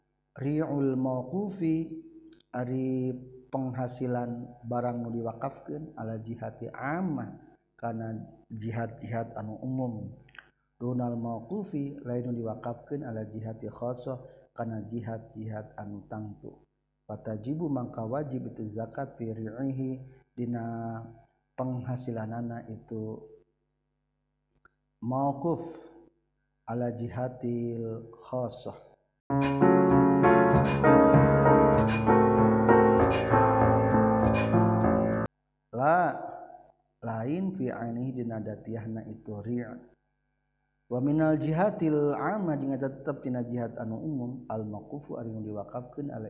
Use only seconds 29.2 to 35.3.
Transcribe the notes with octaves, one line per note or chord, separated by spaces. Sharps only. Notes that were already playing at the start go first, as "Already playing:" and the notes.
C#3
F#3 A3 C#4 F4
C#3
F#3 A3 C#4 F4
C#2
C#3 A3 D#4 A#4
C#2
C#3 A3 D#4 A#4
A2
A3 C4 F#4 A#4
A2
A3 C4 F#4 A#4
A1
A2 A3 C4
A1
A2 A3 C4
A1
A2 F3
A1